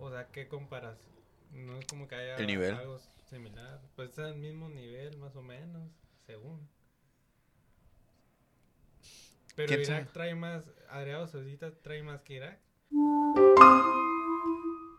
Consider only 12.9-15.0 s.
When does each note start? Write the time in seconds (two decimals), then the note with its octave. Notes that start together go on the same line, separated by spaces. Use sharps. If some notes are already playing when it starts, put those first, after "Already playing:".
12.92 D4
13.36 G4 C5
13.57 C4 C6 D#6
13.84 E4